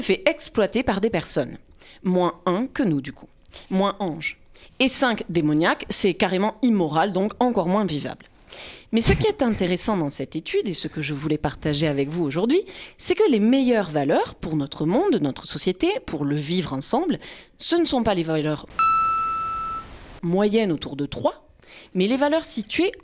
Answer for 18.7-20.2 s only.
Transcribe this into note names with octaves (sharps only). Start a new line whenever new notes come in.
E6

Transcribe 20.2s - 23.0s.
moyennes autour de 3, mais les valeurs situées